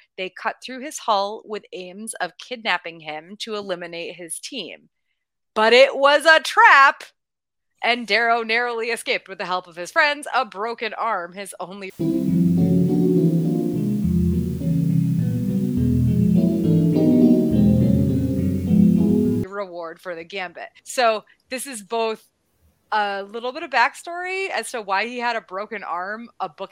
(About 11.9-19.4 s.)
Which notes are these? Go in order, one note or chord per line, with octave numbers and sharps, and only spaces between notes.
D#3 G3 C4 E4
G2 D3 F3
C#3 F3 A3 C#4 F#4
D3 F3 A#3 D4 F#4
E3 A3 C4 E4
F#3 A#3 D4 F4
C3 D#3 G#3
E2 C3 F3
C#3 F#3 A#3
C#3 E3 G3 A#3 C#4
C3 E3 G3
A#2 G3 B3
C#3 F#3 B3
E2 B2 G#3
A#2 F3 G#3
F#3 A#3 C#4 E4
G#2 E3 A3 D4
D3 F#3 B3 D#4 G4
F#3 A#3 D#4 F#4
E2 B2 G#3 C4
F2 C#3 F#3 A#3 C#4
A#2 G3 C4
F#2 D3 F#3
G#2 F3 G#3 B3
F#3 B3 E4 G#4
A2 F#3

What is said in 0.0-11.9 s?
They cut through his hull with aims of kidnapping him to eliminate his team. But it was a trap! And Darrow narrowly escaped with the help of his friends, a broken arm, his only